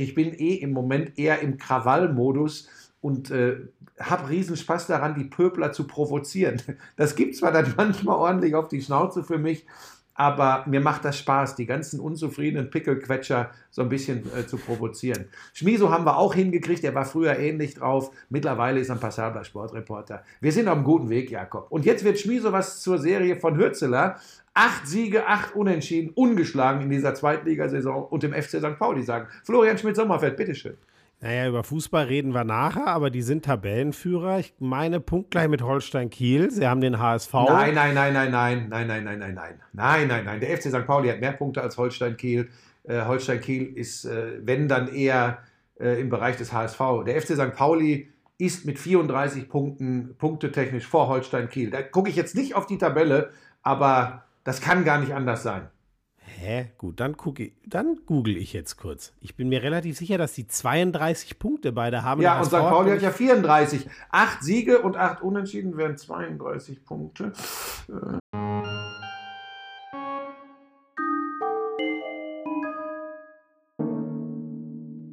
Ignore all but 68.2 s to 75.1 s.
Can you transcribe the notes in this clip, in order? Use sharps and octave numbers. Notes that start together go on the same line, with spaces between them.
G#2
F6
G5
C#4
D4 E4 D#6 G6 A#6
A4 F#5 G5 D6
D#4 C5 C7 F#7
D#5 E5
D4 D#4 B5 D#7
D#5 D#6 G#6
D#3 A3 A#3 C#4 D#4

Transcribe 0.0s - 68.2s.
Ich bin eh im Moment eher im Krawallmodus und äh, habe riesen Spaß daran, die Pöbler zu provozieren. Das gibt zwar dann manchmal ordentlich auf die Schnauze für mich, aber mir macht das Spaß, die ganzen unzufriedenen Pickelquetscher so ein bisschen äh, zu provozieren. Schmiso haben wir auch hingekriegt, er war früher ähnlich drauf. Mittlerweile ist er ein passabler Sportreporter. Wir sind auf einem guten Weg, Jakob. Und jetzt wird Schmiso was zur Serie von Hürzeler. Acht Siege, acht Unentschieden, ungeschlagen in dieser Zweitligasaison und im FC St. Pauli sagen. Florian Schmidt-Sommerfeld, bitteschön. Naja, über Fußball reden wir nachher, aber die sind Tabellenführer. Ich meine punktgleich mit Holstein Kiel. Sie haben den HSV. Nein, nein, nein, nein, nein, nein, nein, nein, nein, nein, nein, nein, nein. Der FC St. Pauli hat mehr Punkte als Holstein Kiel. Äh, Holstein Kiel ist, äh, wenn dann eher äh, im Bereich des HSV. Der FC St. Pauli ist mit 34 Punkten punktetechnisch vor Holstein Kiel. Da gucke ich jetzt nicht auf die Tabelle, aber das kann gar nicht anders sein. Hä? Gut, dann gucke ich, dann google ich jetzt kurz. Ich bin mir relativ sicher, dass die 32 Punkte beide haben. Ja, und St. Pauli hat ja 34. Acht Siege und acht Unentschieden wären 32 Punkte.